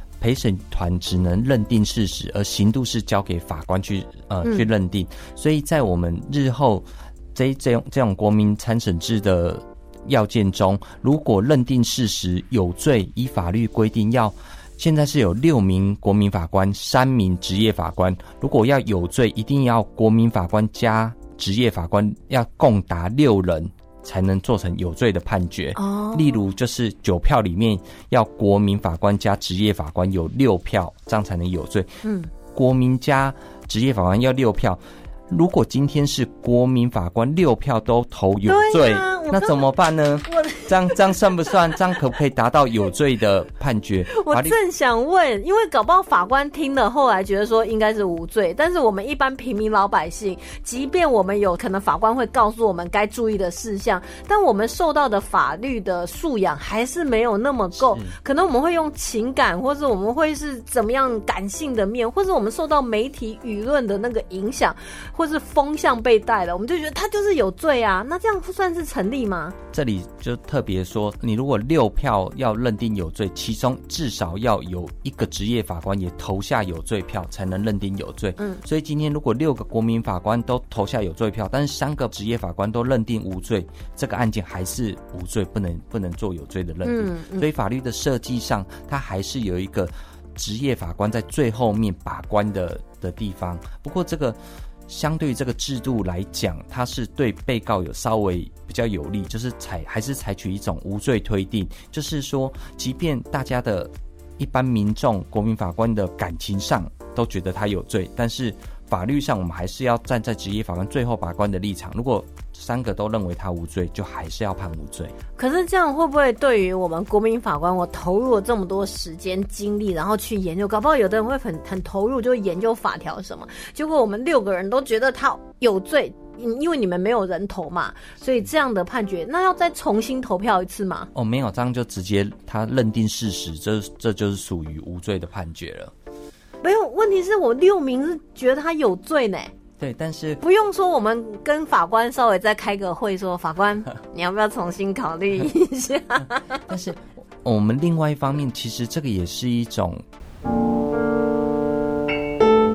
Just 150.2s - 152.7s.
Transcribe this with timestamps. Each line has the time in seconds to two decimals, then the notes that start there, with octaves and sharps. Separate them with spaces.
150.44 F2 A#2 D3
150.92 A#3
152.08 C#7 E7 F7
152.40 G2 A3 A4